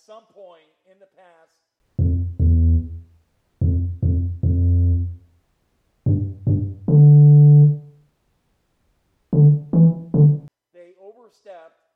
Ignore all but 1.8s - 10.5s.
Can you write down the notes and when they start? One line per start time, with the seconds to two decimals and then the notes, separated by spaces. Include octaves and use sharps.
1.99 F2
2.40 E2
3.61 F2
4.03 F2
4.43 F2
6.06 G2
6.47 G2
6.88 D3
9.33 D3
9.73 E3
10.14 D3